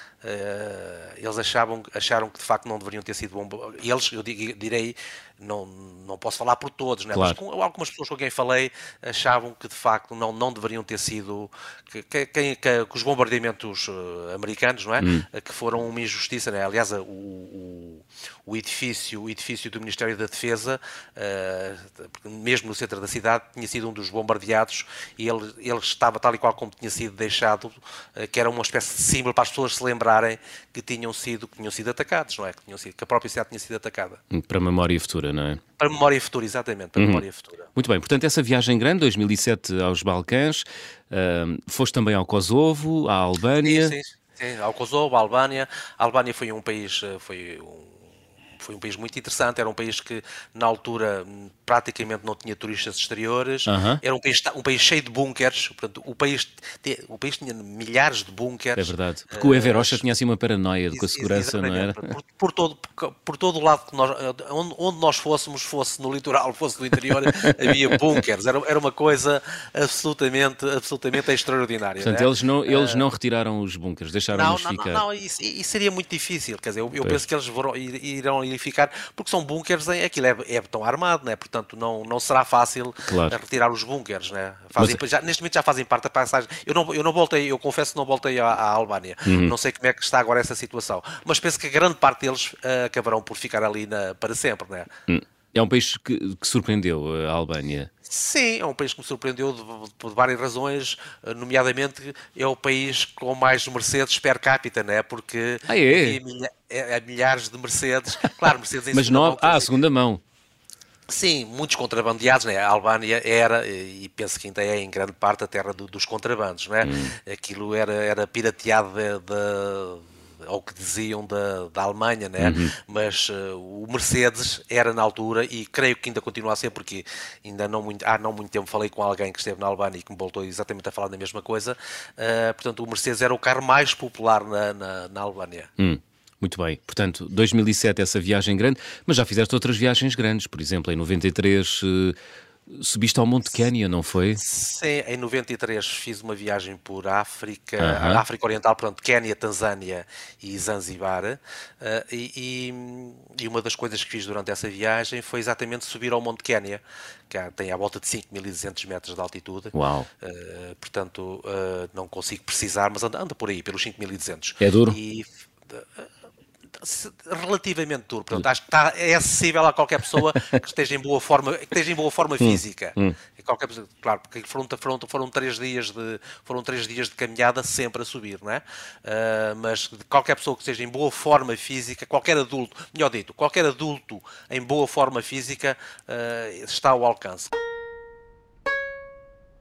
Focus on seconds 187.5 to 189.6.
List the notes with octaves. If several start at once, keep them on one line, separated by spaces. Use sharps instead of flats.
A#4
C#5